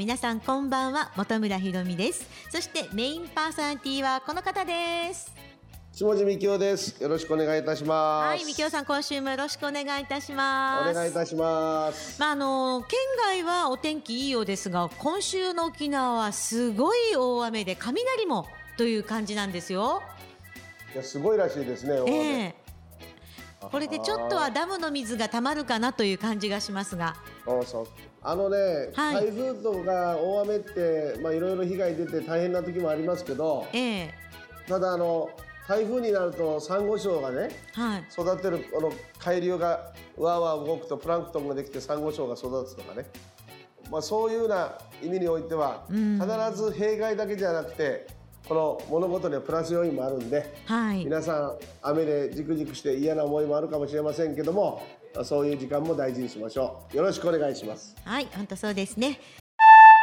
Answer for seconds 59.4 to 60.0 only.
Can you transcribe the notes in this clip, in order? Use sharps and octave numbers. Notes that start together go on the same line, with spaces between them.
A5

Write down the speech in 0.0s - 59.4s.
皆さんこんばんは本村ひろみです。そしてメインパーソナリティはこの方です。下地幹夫です。よろしくお願いいたします。はいみきおさん今週もよろしくお願いいたします。お願いいたします。まああの県外はお天気いいようですが今週の沖縄はすごい大雨で雷もという感じなんですよ。いやすごいらしいですねええこれでちょっとはダムの水がたまるかなという感じがしますが。そうそう。あのね、はい。台風とか大雨ってまあいろいろ被害出て大変な時もありますけどええ。ただあの台風になるとサンゴ礁がねはい。育てるこの海流がわーわー動くとプランクトンができてサンゴ礁が育つとかね、まあ、そういうような意味においてはうん。必ず弊害だけじゃなくてこの物事にはプラス要因もあるんではい皆さん雨でじくじくして嫌な思いもあるかもしれませんけどもそういう時間も大事にしましょうよろしくお願いしますはい、本当そうですね。